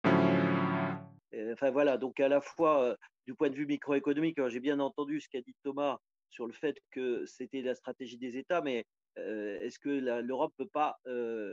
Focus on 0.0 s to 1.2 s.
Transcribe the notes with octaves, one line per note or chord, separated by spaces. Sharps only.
A2 D3 F3 F#3 C#4 E4